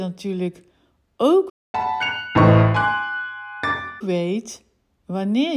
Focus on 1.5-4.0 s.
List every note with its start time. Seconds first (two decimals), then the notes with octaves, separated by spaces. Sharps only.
1.74 F#5 A5 B5
2.00 F#6 C#7 F7
2.35 A1 A2 C5 D#5 C#6
2.74 G#5 C6 D6 F#6
3.63 D6 A6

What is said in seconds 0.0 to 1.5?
natuurlijk ook